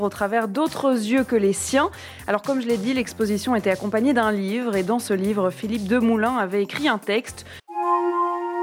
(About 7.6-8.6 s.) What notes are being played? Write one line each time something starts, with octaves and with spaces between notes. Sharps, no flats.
F4 G#5
C6
A#5
F4 C6
G#5
A#5